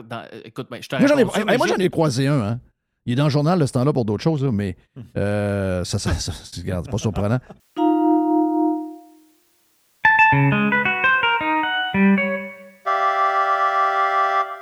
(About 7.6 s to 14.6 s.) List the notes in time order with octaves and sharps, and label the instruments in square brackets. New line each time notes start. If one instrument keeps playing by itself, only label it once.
[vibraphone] D#4 F4 F5 A#5
[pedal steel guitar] A5
A5
C#3
G#3
B4
F#4
C5
A#4
D#4
F#5
G3
C#5
[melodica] G4 D5 E5 F5